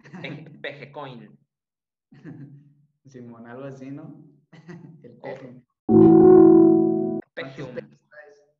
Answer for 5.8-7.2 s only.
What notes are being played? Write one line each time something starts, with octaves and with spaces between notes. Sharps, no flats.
A2 E3 F#4
F#4
F#4
E4
E4